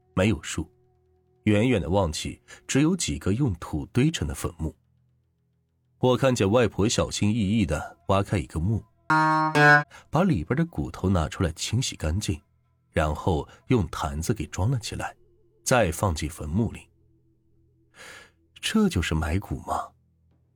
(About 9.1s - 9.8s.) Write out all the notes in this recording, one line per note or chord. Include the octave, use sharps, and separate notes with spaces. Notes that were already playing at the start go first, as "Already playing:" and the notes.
Already playing: D#3
D3